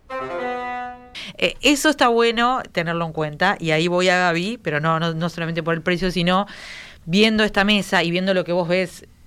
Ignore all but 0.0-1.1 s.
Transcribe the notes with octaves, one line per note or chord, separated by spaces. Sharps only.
C4
C3
F3
B3